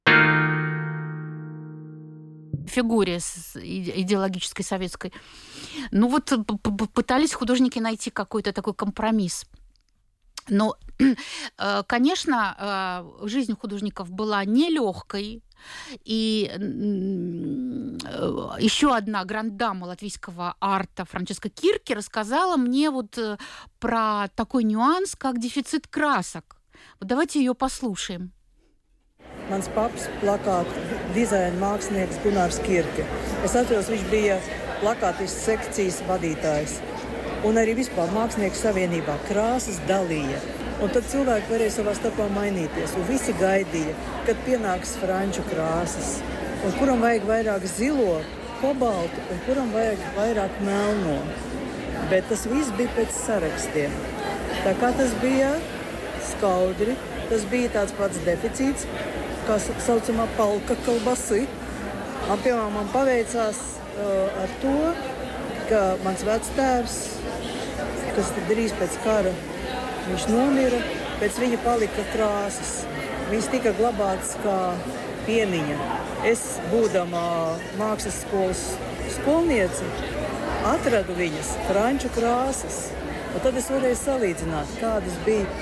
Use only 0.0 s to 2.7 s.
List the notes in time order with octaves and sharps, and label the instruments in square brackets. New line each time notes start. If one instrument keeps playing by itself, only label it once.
[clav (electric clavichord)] D#3 A3 A#3 D#4 F4 F#4